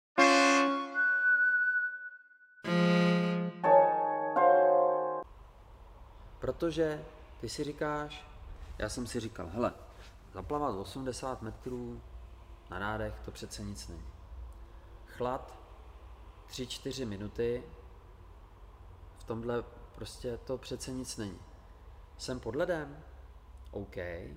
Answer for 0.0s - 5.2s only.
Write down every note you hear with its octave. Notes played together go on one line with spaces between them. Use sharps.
B3 C#4 D4 F4 C5 C#6
F#6
F3 G#3
D#3 G#4 C#5 A5
F#4 C5 C#5 F5